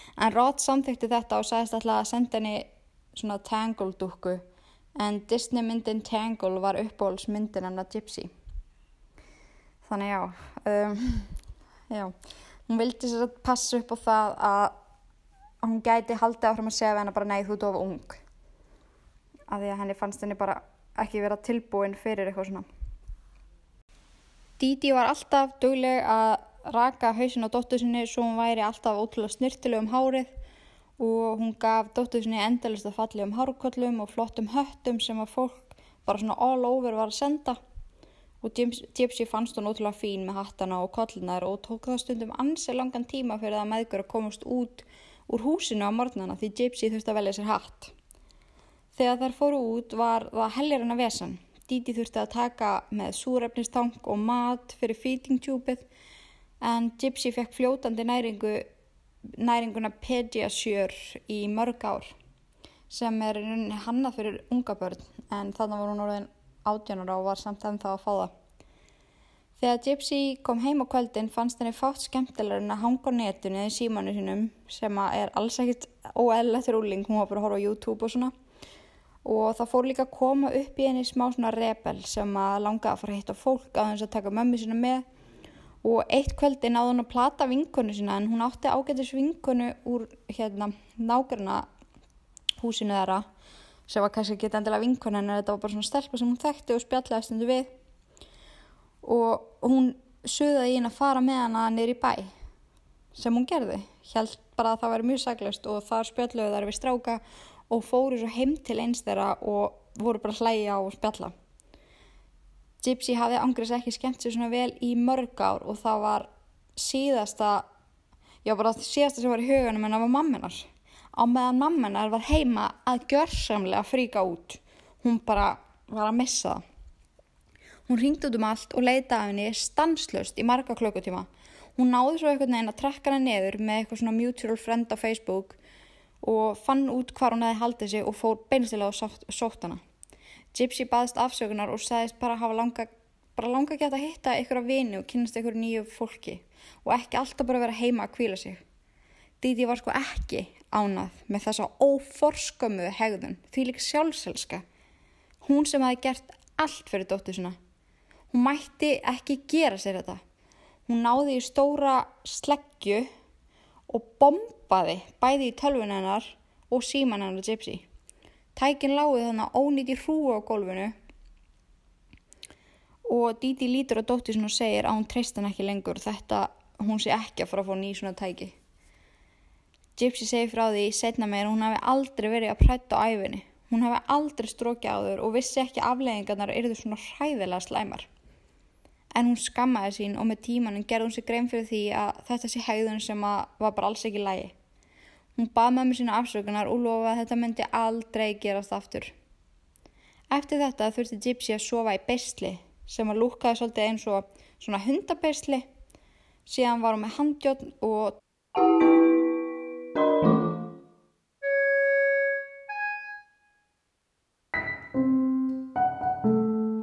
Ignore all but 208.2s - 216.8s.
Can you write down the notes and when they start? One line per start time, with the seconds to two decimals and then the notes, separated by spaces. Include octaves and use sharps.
208.55 E4 G4 F#5 A5
208.80 B3 E4 B4 C#6 B6 D7
209.95 D4 A#4 D#5 B5 C6
210.22 E3 A3 F4 D6
211.43 C#5
212.69 G#5
214.54 B6
214.94 C4
215.76 F#5
216.01 F#5
216.24 A3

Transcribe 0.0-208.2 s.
En Rod samþykti þetta og sagðist alltaf að senda henni svona Tangle dúkku. En Disney myndin Tangle var uppbólsmyndin hennar Gypsy. Þannig já um, já. Hún vildi sér að passa upp á það að hún gæti haldið áfram að segja hennar bara nei þú ert of ung. Að því að henni fannst henni bara ekki vera tilbúin fyrir eitthvað svona Didi var alltaf dugleg að raka hausin á dóttur sinni svo hún væri alltaf ótrúlega snirtileg um hárið og hún gaf dóttur sinni endalist að falli um hárkollum og flottum höttum sem að fólk bara svona all over var að senda og Gyps- Gypsy fannst hún ótrúlega fín með hattana og kollunar og tók það stundum ansi langan tíma fyrir það meðgur að komast út úr húsinu á morgnana því Gypsy þurfti að velja sér hatt. Þegar þær fóru út var það heljar en að vesan. Díti þurfti að taka með súrefnistang og mat fyrir feeding-tjúpið en Gypsy fekk fljótandi næringu, næringuna Pediasure í mörg ár sem er hannað fyrir unga börn en þannig var hún orðin átjónara og var samt ennþá að fá það. Þegar Gypsy kom heim á kvöldin fannst henni fátt skemmtilegur en að hanga á netinu í símanu sínum sem er alls ekkit óeðlilegt fyrir úling, hún var bara að horfa á YouTube og svona og það fór líka að koma upp í henni smá svona rebel sem að langa að fara að hitta fólk á þess að taka mömmu sína með. Og eitt kvöldi náði hún að plata vinkonu sína en hún átti ágætis vinkonu úr hérna nágruna húsinu þeirra sem var kannski ekki endilega vinkonu en þetta var bara svona stelpa sem hún þekkti og spjallaði stundu við. Og hún suðaði í henni að fara með hana niður í bæ sem hún gerði. Held bara að það væri mjög saglust og þar spjalluðu þær við stráka og fóru svo heim til eins þeirra og voru bara hlæja og spjalla. Gypsy hafði angriðs ekki skemmt sér svona vel í mörg ár og það var síðasta já bara síðasta sem var í huganum en það var mamminar á meðan mamminar var heima að gjörsamlega fríka út hún bara var að missa það. Hún ringdi út um allt og leita af henni stanslöst í marga klukkutíma. Hún náði svo einhvern veginn að trekka hana neður með eitthvað svona mutual friend á Facebook og fann út hvar hún hefði haldið sig og fór beinstilega og sótt, hana. Gypsy baðist afsökunar og sagðist bara hafa langa, bara langa geta að hitta ykkur að vini og kynast ykkur nýju fólki og ekki alltaf bara vera heima að kvíla sig. Díti var sko ekki ánað með þessa óforskömmu hegðun, því líka sjálfselska. Hún sem hafi gert allt fyrir dóttu sinna. Hún mætti ekki gera sér þetta. Hún náði í stóra sleggju og bombaði bæði í tölvun hennar og síman hennar Gypsy. Tækin láði þannig ónýtt í hrúu á gólfinu og Díti lítur á dóttir sinna og segir að hún treyst hann ekki lengur þetta hún sé ekki að fara að fá ný svona tæki. Gypsy segir frá því setna meir hún hafi aldrei verið að prætta á æfinni. Hún hafi aldrei strókið á þur og vissi ekki afleggingarnar eru þau svona hræðilega slæmar. En hún skammaði sín og með tímanum gerði hún sér grein fyrir því að þetta sé hegðun sem var bara alls ekki lægi. Hún bað mömmu sína afsökunar og lofa að þetta myndi aldrei gerast aftur. Eftir þetta þurfti Gypsy að sofa í beisli sem að lúkaði svolítið eins og svona hundabeisli. Síðan var hún með handjotn og